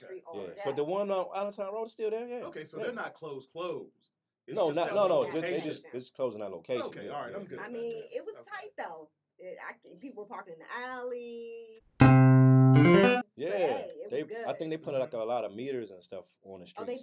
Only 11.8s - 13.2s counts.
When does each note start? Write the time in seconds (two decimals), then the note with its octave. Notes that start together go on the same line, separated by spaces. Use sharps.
12.01 C3
12.76 D3
12.85 F3
12.94 G3
13.03 B3